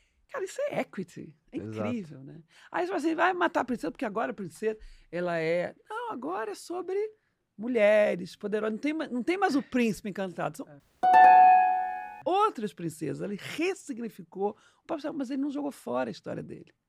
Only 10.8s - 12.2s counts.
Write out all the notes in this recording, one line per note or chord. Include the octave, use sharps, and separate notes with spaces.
F#5
A5
G#5